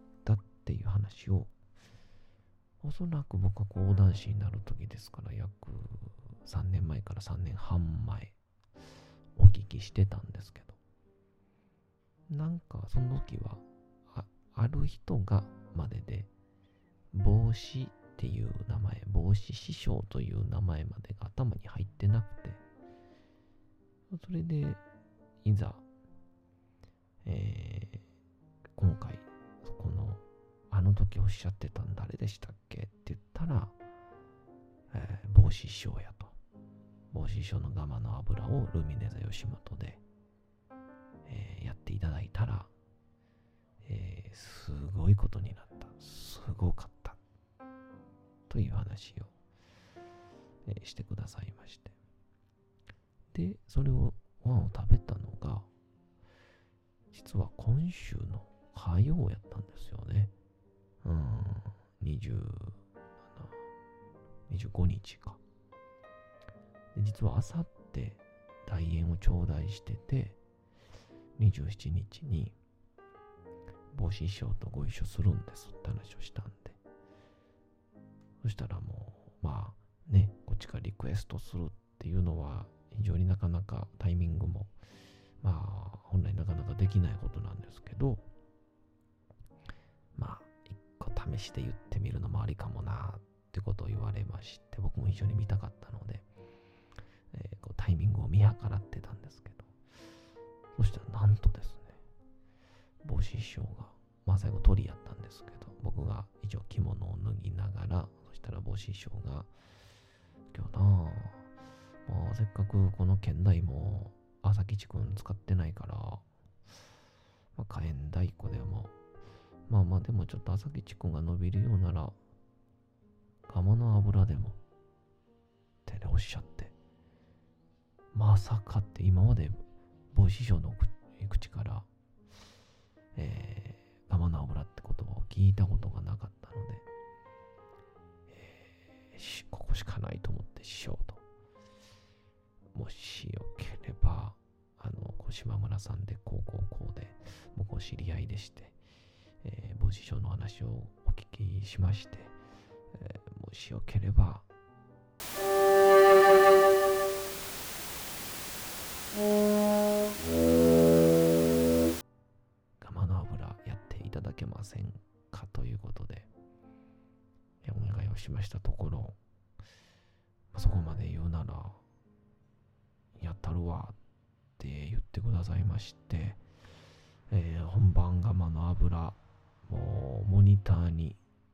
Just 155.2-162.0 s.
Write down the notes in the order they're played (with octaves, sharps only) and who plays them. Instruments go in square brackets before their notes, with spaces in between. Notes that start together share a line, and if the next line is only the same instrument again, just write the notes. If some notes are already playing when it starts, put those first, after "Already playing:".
[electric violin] G4 D5
[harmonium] G#3
E2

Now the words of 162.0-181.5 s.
ガマの油やっていただけませんかということで、お願いをしましたところ、そこまで言うなら、やったるわって言ってくださいまして、えー、本番ガマの油、もうモニターに